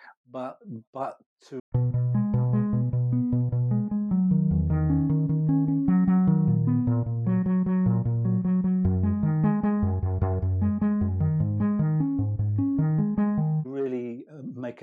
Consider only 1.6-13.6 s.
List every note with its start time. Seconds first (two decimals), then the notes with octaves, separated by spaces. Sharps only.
1.74 B2
1.94 B2
2.14 G#3
2.34 B2
2.53 G#3
2.73 B2
2.93 B2
3.13 B3
3.32 B2
3.52 B2
3.71 G#3
3.91 G#3
4.11 F#3
4.31 D#3
4.51 E2
4.70 D#3
4.90 C#4
5.09 D#3
5.29 D#3
5.49 C#4
5.68 C#4
5.88 F#3
6.08 F#3
6.27 D#3
6.47 A#2
6.67 B3
6.87 A#2
7.06 A#2
7.26 F#3
7.46 F#3
7.66 F#3
7.86 A#2
8.05 A#2
8.25 F#3
8.45 F#3
8.64 F#3
8.85 F#2
9.03 G#3
9.23 D#3
9.44 G#3
9.63 G#3
9.82 F#2
10.03 F#2
10.21 F#2
10.42 F#2
10.62 G#3
10.81 G#3
11.01 F#2
11.20 D#3
11.40 G#2
11.60 G#3
11.79 D#3
12.00 C#4
12.19 G#2
12.39 G#2
12.58 C#4
12.78 D#3
12.98 G#3
13.18 G#3
13.37 D#3